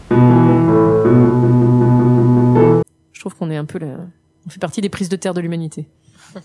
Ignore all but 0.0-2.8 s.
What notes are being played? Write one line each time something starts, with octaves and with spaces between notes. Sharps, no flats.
B2
E3
E3
A2
A2
B2
B2
B2
B2
B2
B2
B2
B2
E3 A4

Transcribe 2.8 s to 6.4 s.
Je trouve qu'on est un peu là. On fait partie des prises de terre de l'humanité.